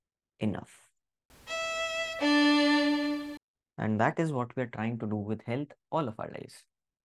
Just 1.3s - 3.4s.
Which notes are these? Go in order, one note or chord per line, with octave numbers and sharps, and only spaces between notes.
E5
D4 D5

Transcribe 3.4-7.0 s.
And that is what we are trying to do with health all of our lives.